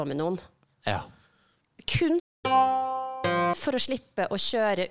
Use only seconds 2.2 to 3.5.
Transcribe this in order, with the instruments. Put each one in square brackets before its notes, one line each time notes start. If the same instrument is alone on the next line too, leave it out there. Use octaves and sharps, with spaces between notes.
[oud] C4
F3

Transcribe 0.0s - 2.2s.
med noen? Ja. kun